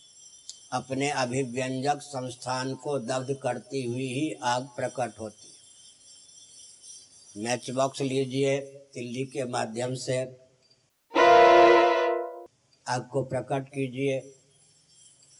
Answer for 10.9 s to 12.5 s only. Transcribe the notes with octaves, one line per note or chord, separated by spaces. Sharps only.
F4 A#4 B4 C#5 D#5 E5